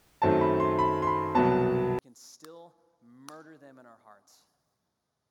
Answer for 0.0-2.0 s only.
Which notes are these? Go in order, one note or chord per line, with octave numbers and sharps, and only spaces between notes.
F#2 D#3 F#3 A3 C4 A5
B5
C6
B5
C6
B5
C2 B2 F#3 B3 A5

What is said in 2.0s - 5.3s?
can still murder them in our hearts.